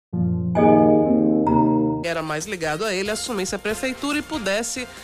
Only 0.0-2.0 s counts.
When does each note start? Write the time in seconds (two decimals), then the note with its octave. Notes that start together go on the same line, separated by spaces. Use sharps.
0.13 F#2 A#2 F3
0.55 D#2 G#4 D#5 G#5
1.06 D#2 C4
1.47 D#2 C3 A#5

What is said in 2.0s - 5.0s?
era mais ligado a ele, assumisse a prefeitura e pudesse